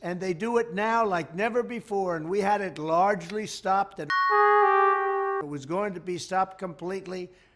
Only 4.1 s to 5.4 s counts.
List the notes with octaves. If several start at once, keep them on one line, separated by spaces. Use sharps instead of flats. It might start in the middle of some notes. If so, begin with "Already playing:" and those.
Already playing: C#6 F#6 A#6
G#4
G4
G4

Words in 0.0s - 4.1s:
And they do it now like never before, and we had it largely stopped, and